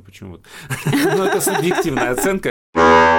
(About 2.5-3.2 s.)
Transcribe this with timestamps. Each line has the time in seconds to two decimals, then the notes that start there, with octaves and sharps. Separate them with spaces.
2.76 E2